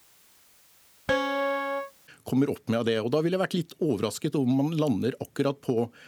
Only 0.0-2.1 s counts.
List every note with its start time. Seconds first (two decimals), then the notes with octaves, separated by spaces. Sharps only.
1.09 C#4 C5 C#5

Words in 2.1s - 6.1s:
kommer opp med av det. Og Da ville jeg vært litt overrasket om man lander akkurat på